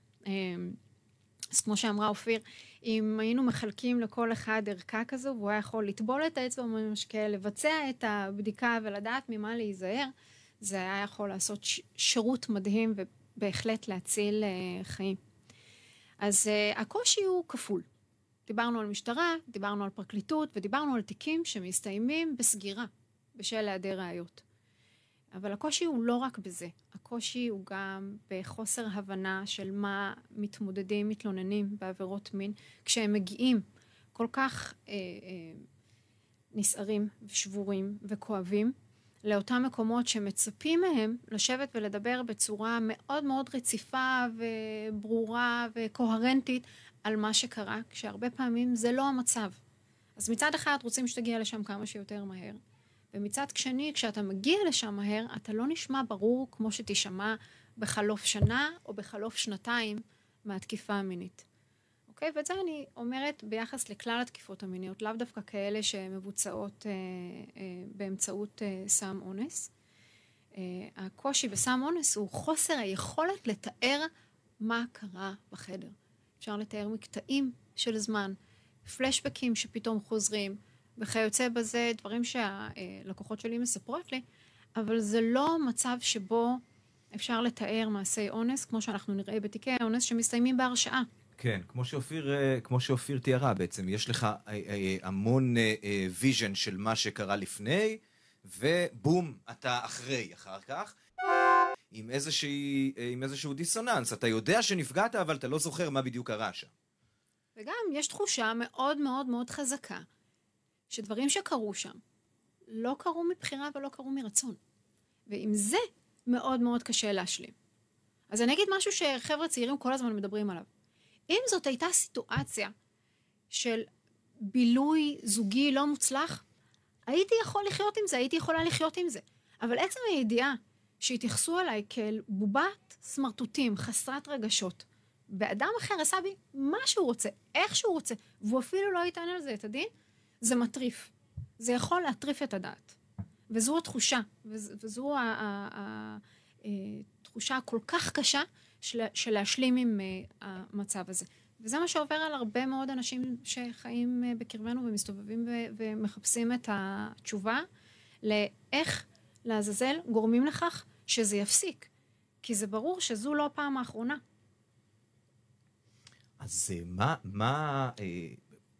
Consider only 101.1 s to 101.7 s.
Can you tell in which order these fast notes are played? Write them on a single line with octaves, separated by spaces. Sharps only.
F#5 G4 F4 C5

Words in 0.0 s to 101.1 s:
אמ, אז כמו שאמרה אופיר, אם היינו מחלקים לכל אחד ערכה כזו, והוא היה יכול לטבול את האצבע במשקה, לבצע את הבדיקה ולדעת ממה להיזהר, זה היה יכול לעשות שירות מדהים ובהחלט להציל uh, חיים. אז uh, הקושי הוא כפול. דיברנו על משטרה, דיברנו על פרקליטות ודיברנו על תיקים שמסתיימים בסגירה. בשל היעדר ראיות. אבל הקושי הוא לא רק בזה, הקושי הוא גם בחוסר הבנה של מה מתמודדים, מתלוננים בעבירות מין, כשהם מגיעים כל כך אה, אה, נסערים ושבורים וכואבים לאותם מקומות שמצפים מהם לשבת ולדבר בצורה מאוד מאוד רציפה וברורה וקוהרנטית על מה שקרה, כשהרבה פעמים זה לא המצב. אז מצד אחד רוצים שתגיע לשם כמה שיותר מהר. ומצד שני, כשאתה מגיע לשם מהר, אתה לא נשמע ברור כמו שתישמע בחלוף שנה או בחלוף שנתיים מהתקיפה המינית. אוקיי? ואת זה אני אומרת ביחס לכלל התקיפות המיניות, לאו דווקא כאלה שמבוצעות אה, אה, באמצעות אה, סם אונס. אה, הקושי בסם אונס הוא חוסר היכולת לתאר מה קרה בחדר. אפשר לתאר מקטעים של זמן, פלשבקים שפתאום חוזרים, וכיוצא בזה, דברים שהלקוחות שלי מספרות לי, אבל זה לא מצב שבו אפשר לתאר מעשי אונס, כמו שאנחנו נראה בתיקי האונס, שמסתיימים בהרשעה. כן, כמו שאופיר, אה, כמו שאופיר תיארה בעצם, יש לך אה, אה, המון vision של מה שקרה לפני, ובום, אתה אחרי אחר כך,